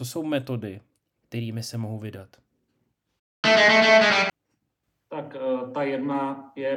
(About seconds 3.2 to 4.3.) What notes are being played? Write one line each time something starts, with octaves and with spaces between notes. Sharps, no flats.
A3
G#3
A3
A3
G#3
G3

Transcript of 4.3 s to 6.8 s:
Tak eh, ta jedna je